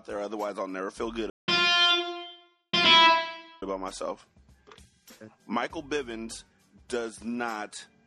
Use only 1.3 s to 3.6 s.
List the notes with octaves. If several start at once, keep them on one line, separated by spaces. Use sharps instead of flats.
F4
F4
E4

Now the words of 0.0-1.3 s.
there, otherwise I'll never feel good